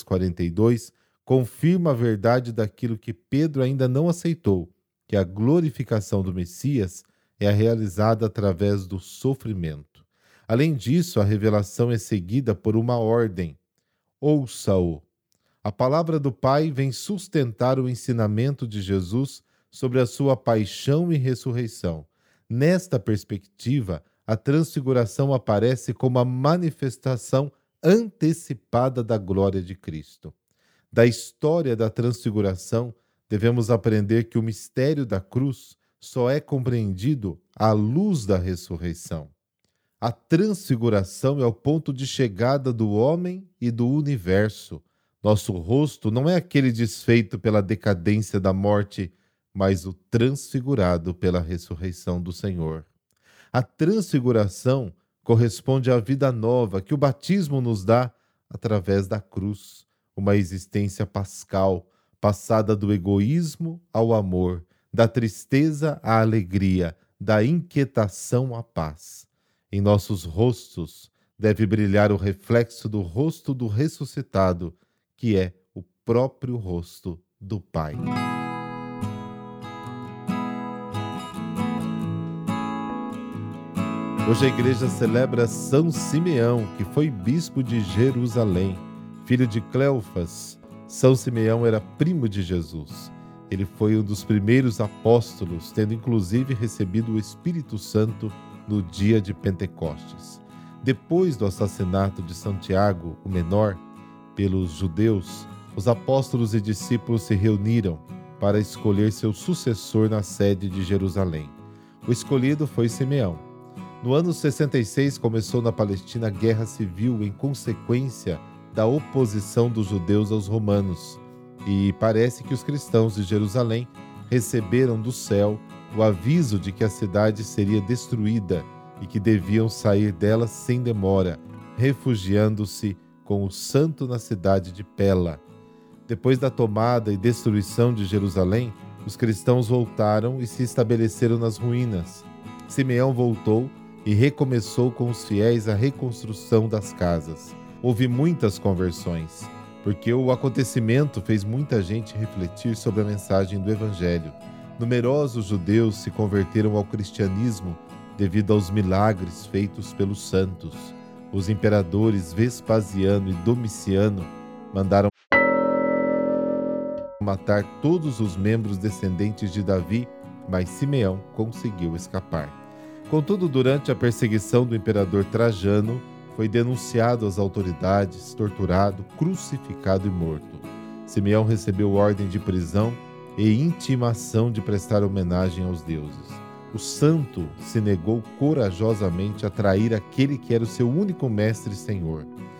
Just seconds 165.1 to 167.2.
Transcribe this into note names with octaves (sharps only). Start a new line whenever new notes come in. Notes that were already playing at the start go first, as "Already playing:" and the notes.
F1 C#5 D5 A#5 E6 B6